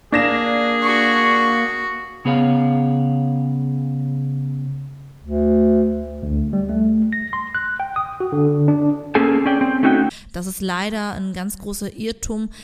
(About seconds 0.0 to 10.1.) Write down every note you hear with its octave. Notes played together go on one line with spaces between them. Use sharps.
A#3 D4 G#4 A#6 E7
F#4 C#6
C#3 B3 G#4 C#5 F5
D2
D2
G3
A3
A#6
C6
F#6
G5
D#6
F#4
D3
D4
A#3 C4 C#4 G#4 A4 G#5
C#4 D5 G5
C4
A3 C#4 D#4 F#4 F5 G5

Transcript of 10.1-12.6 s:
Das ist leider ein ganz großer Irrtum,